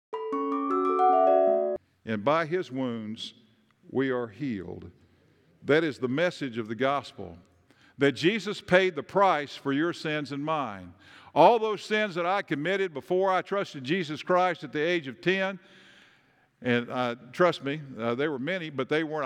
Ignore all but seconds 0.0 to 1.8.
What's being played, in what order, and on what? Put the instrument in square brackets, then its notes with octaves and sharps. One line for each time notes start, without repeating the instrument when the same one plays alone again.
[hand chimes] A4 B5
C#4 C#6
C#4 D6
F#4 E6
A4 D6
F#5
C#4 E5
F#4 D5
A3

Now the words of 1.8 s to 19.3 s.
and by his wounds we are healed. That is the message of the gospel. That Jesus paid the price for your sins and mine. All those sins that I committed before I trusted Jesus Christ at the age of 10, and uh, trust me, uh, there were many, but they weren't.